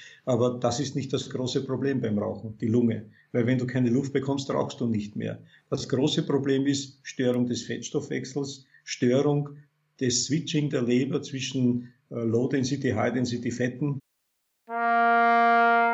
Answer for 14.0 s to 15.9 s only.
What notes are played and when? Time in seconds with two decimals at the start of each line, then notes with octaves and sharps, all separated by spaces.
14.70 A#3